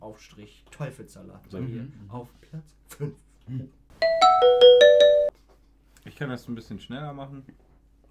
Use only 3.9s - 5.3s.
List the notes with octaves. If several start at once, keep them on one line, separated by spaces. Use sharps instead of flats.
E5
F#5 E6
B4
B4
D5
D5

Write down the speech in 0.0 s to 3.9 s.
Aufstrich. Teufelssalat bei Mhm. mir Mhm. auf Platz 5.